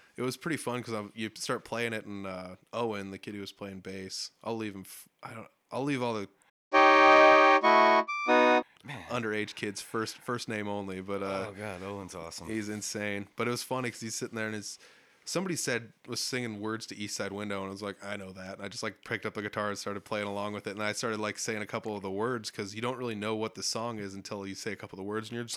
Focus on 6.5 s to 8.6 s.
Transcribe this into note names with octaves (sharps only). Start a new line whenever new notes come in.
D#4 G4 C#5 D#5 G5
A3 E4 F#4 D#5 C#6
D6
B3 D#4 F#4 D#6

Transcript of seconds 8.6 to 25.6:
Man. underage kids first, first name only, but uh, oh God, Owen's awesome. He's insane. But it was funny because he's sitting there and his somebody said was singing words to East Side Window and I was like, I know that. And I just like picked up the guitar and started playing along with it. And I started like saying a couple of the words because you don't really know what the song is until you say a couple of the words and you're just